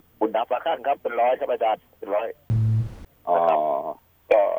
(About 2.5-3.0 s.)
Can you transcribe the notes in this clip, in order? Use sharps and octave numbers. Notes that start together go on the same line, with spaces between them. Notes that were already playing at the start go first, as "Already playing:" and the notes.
Already playing: A2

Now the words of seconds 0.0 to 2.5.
บุญนับละขั้นครับ เป็นร้อยครับอาจารย์เป็นร้อย